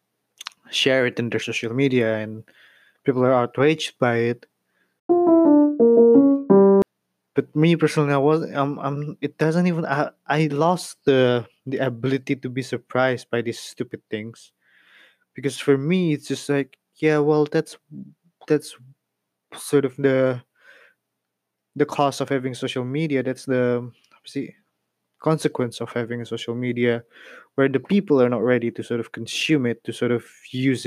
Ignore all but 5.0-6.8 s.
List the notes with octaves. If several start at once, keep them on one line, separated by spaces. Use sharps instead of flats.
F4
E4
D4
A#3
A#3
C#4
G3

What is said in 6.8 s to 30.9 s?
But me personally, I was um, um it doesn't even I, I lost the the ability to be surprised by these stupid things. Because for me it's just like yeah well that's that's sort of the the cost of having social media. That's the see consequence of having a social media where the people are not ready to sort of consume it to sort of use